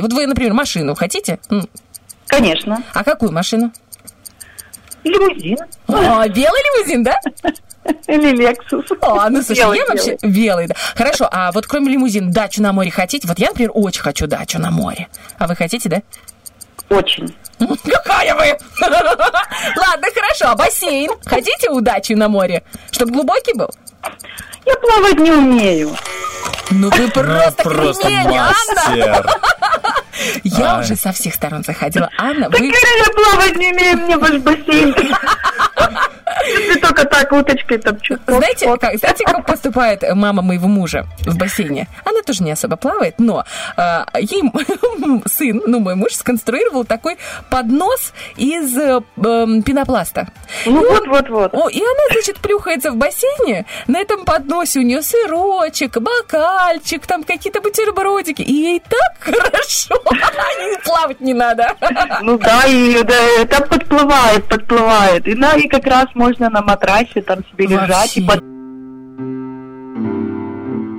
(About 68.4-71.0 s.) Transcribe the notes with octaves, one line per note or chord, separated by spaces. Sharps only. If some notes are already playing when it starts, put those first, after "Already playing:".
Already playing: C3
C3
A2
G2
A2
C3
A2